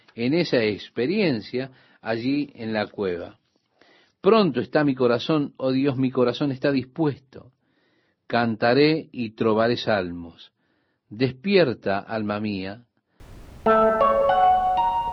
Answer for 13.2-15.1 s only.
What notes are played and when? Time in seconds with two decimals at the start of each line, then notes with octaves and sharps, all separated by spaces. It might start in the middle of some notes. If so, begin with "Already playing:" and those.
13.66 A3
14.01 C#5
14.29 F#5
14.77 A#5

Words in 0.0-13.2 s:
en esa experiencia allí en la cueva. Pronto está mi corazón, oh Dios, mi corazón está dispuesto. Cantaré y trovaré salmos. Despierta, alma mía,